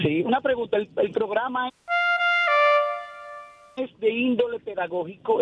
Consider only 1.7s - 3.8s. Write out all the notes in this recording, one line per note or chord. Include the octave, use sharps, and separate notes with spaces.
F5
F5
D5